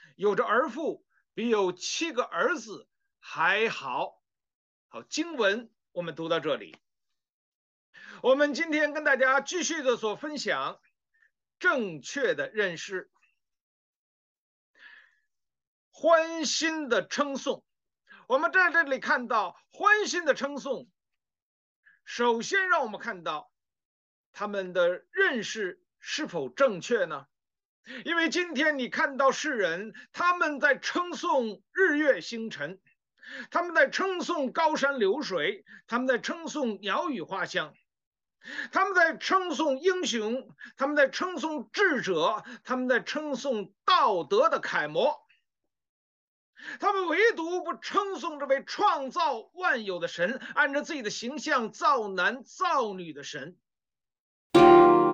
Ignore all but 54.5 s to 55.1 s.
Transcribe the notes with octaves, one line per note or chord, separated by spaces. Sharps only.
D#3 F#3 A#3 F4 G4